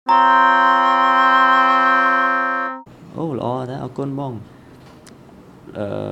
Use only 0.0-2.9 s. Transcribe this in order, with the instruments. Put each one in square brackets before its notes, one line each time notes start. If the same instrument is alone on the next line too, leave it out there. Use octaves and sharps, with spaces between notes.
[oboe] C4 [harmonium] F4 C#5 G5 [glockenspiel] A#5 [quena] C6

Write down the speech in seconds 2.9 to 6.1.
អូល្អតែអរគុណបងអឺ